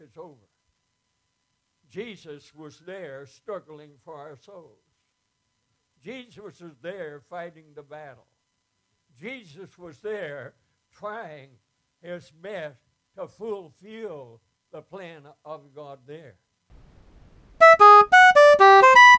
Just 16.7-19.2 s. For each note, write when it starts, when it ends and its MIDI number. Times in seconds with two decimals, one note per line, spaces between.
17.61 17.73 76
17.80 18.01 68
18.13 18.30 78
18.36 18.53 74
18.60 18.80 67
18.83 18.93 72
18.95 19.14 83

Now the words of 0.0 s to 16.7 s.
it's over. Jesus was there struggling for our souls. Jesus was there fighting the battle. Jesus was there trying his best to fulfill the plan of God there.